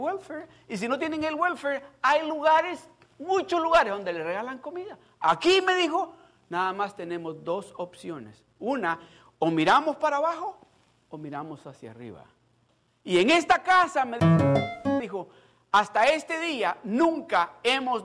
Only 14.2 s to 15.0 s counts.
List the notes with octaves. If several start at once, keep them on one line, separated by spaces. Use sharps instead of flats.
E3
C#3
F5
C#4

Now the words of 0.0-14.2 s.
welfare. Y si no tienen el welfare, hay lugares, muchos lugares donde le regalan comida. Aquí me dijo, nada más tenemos dos opciones. Una, o miramos para abajo o miramos hacia arriba. Y en esta casa me